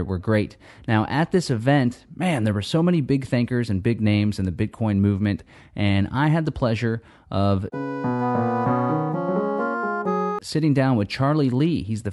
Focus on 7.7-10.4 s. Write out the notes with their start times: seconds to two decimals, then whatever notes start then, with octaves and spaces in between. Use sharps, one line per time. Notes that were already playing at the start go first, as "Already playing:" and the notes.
7.73 C#3 B4
8.04 B2
8.20 B3
8.35 A#2
8.66 B2 C#4
8.89 D#3
9.13 F3 C#4
9.28 F#3
9.36 G#3
9.59 A#3 F4
9.83 G#3
10.05 F#3 G#4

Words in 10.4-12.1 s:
sitting down with Charlie Lee. He's the